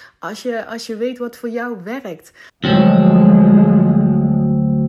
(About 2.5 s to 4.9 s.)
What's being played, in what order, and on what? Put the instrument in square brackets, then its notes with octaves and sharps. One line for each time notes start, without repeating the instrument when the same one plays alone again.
[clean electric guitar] D2 F#3 C4 [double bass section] F3 G#3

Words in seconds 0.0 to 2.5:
Als je, als je weet wat voor jou werkt.